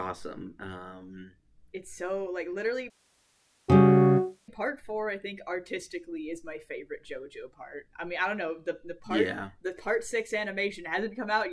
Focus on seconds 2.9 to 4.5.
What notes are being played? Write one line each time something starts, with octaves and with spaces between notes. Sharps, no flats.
C#3 G3 F#4